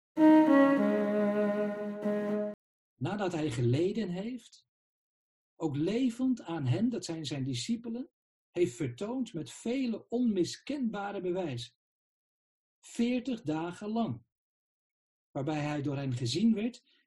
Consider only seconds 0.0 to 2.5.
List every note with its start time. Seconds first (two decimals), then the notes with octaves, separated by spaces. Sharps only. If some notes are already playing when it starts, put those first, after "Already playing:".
0.19 D#4
0.50 C#4
0.80 G#3
2.03 G#3